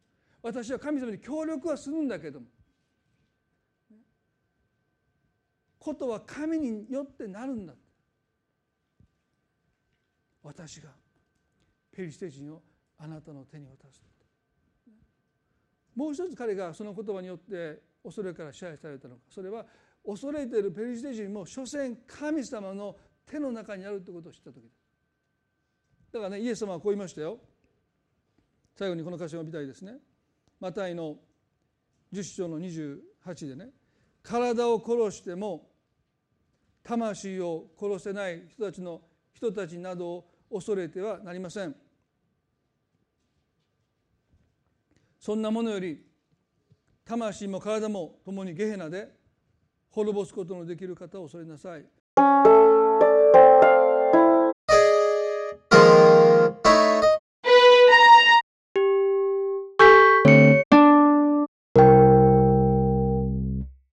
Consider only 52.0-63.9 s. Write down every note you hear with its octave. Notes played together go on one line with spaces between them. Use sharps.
C#4
A3
D5
C4
F5
E4
G#4 D5 D#5
D#3 F3 G#3 A#3 F4 A#4
A3 D#4 E4 C#5
D#5
B4
A#5
G4
G4 A4 G#5 C#6 G6 B6
D3 A3 C4 C#5 C#7
D4
C2 A#4 G5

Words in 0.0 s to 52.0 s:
私は神様に協力はするんだけども。ことは神によってなるんだ私がペリシテ人をあなたの手に渡す。もう一つ彼がその言葉によって恐れから支配されたのか。それは恐れているペリシテ人も所詮神様の手の中にあるということを知った時ですだからねイエス様はこう言いましたよ。最後にこの箇所を見たいですね。マタイの 10章の28でね。体を殺しても魂を殺せない人たちの人たちなどを恐れてはなりません。そんなものより魂も体も共にゲヘナで滅ぼすことのできる方を恐れなさい。